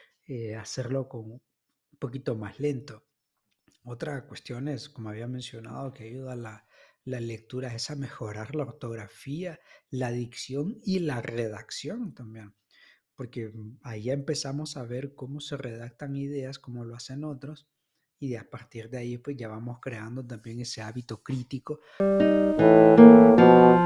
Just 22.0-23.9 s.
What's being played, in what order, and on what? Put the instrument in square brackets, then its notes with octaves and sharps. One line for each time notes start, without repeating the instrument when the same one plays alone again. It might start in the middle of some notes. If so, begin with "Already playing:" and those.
Already playing: [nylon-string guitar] G3
D#4
[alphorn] A2 [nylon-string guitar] E3
[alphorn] A2 [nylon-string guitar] A#3
[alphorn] B2 [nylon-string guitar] F3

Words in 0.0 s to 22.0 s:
eh, hacerlo con un poquito más lento. Otra cuestión es, como había mencionado, que ayuda a la, la lectura es a mejorar la ortografía, la dicción y la redacción también, porque ahí ya empezamos a ver cómo se redactan ideas, cómo lo hacen otros, y a partir de ahí pues ya vamos creando también ese hábito crítico